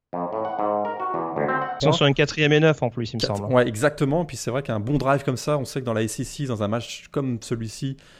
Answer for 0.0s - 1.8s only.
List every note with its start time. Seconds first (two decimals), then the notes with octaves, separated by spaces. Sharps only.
0.13 F2
0.33 A2
0.45 F#5
0.59 G#2
0.85 A#4
1.00 F#4
1.14 E2
1.36 D2
1.49 C4
1.62 F#5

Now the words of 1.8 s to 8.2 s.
Ils sont sur une quatrième et neuf en plus, il me semble. Ouais, exactement. Puis c'est vrai qu'un bon drive comme ça, on sait que dans la SEC, dans un match comme celui-ci,